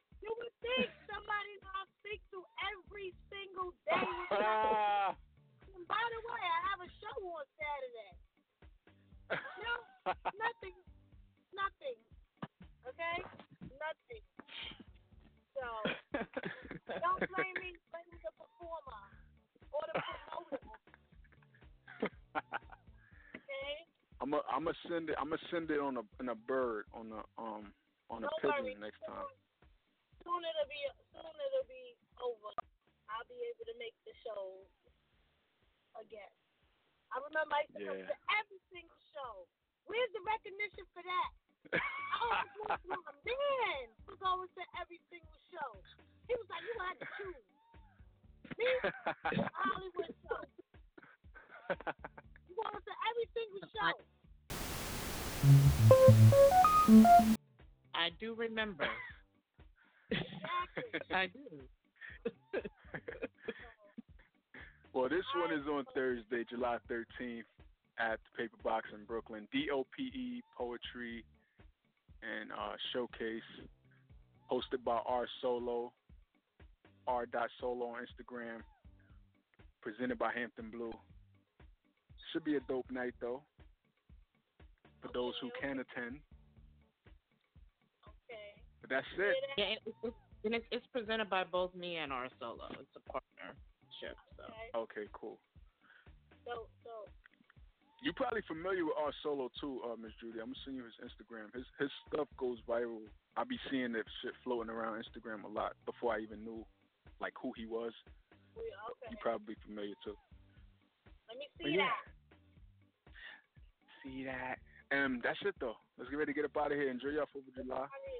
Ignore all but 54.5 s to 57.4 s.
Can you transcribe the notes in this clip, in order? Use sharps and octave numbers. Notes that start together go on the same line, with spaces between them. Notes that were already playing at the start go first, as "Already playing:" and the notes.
C#3
D2
A2
C5
A2
C#5
F#5
D#6
A3
F5
A3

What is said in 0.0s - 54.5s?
You would think somebody that I speak to every single day. would. Ah. And by the way, I have a show on Saturday. No, nothing, nothing. Okay, nothing. So don't blame me. Blame the performer or the promoter. Okay. I'm a, I'm gonna send it. I'm gonna send it on a on a bird on a um on a pigeon worry. next time. Soon it'll be soon it'll be over. I'll be able to make the show again. I remember I used to Yeah. come to every single show. Where's the recognition for that? I was going my man was always to every single show. He was like, you had to choose. Me, or Holliewood show. You going to every single show.